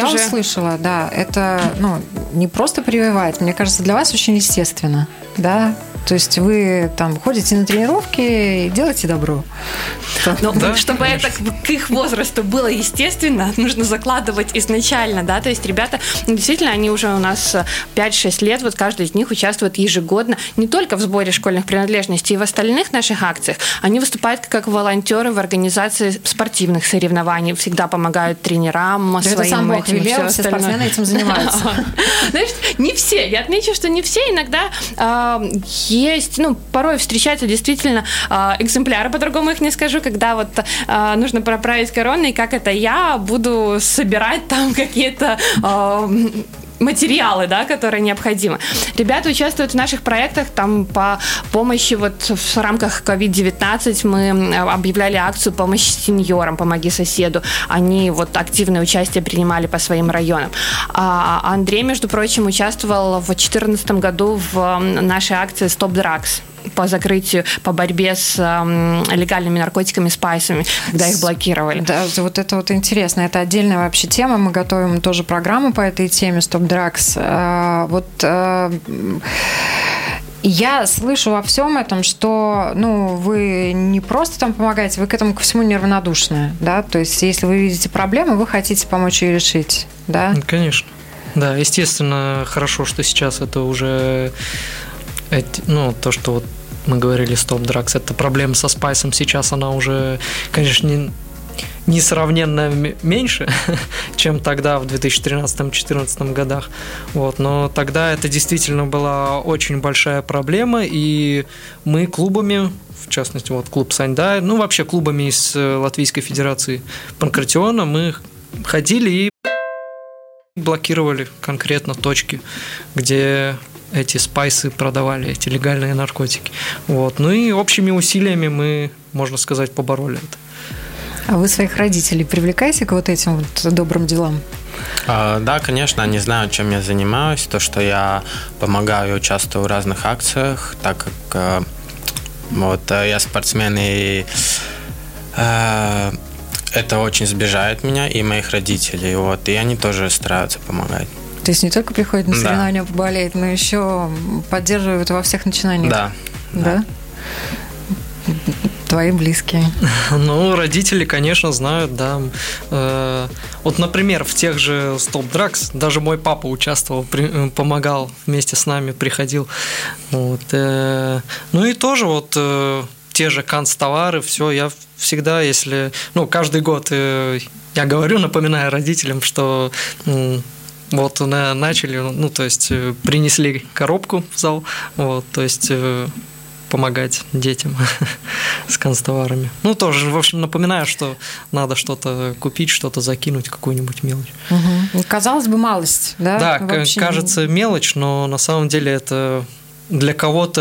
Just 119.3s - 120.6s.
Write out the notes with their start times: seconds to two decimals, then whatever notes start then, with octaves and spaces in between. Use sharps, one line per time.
119.45 C5 E5